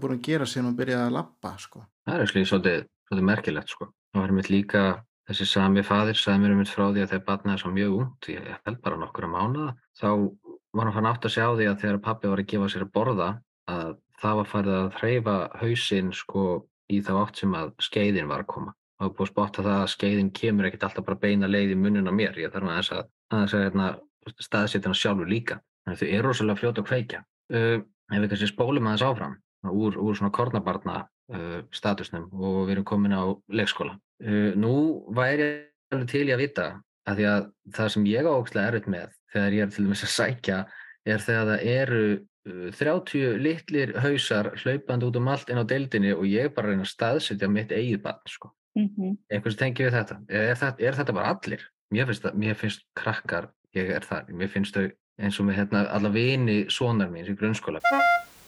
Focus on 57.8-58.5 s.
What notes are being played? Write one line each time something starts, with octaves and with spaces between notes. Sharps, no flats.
F5
C#4
F5